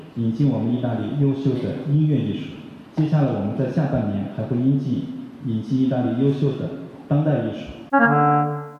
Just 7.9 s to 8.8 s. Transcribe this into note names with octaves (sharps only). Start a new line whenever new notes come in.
C#4
A#3
D3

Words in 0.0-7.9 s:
引进我们意大利优秀的音乐艺术。接下来我们在下半年还会引进引进意大利优秀的当代艺术、